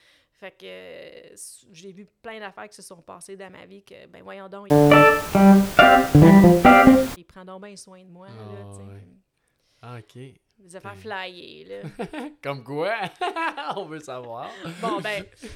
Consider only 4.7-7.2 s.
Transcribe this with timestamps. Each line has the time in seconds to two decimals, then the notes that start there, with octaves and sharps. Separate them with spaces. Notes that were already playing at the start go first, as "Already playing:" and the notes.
Already playing: D3
4.91 A4 D5
5.35 G3
5.79 C4 G4 D5 F5
6.15 D3
6.22 E3 G3
6.44 F3
6.65 B3 C4 G4 D5 F5
6.87 C4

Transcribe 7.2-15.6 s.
il prend donc bien soin de moi. là, Ah, ouais. Ah, OK. Des affaires flyées, là. Comme quoi? On veut savoir. Bon, ben,